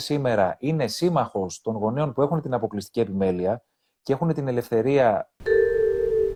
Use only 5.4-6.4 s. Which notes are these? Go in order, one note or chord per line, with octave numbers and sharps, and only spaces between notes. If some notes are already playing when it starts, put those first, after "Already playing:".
G4 A4 A#4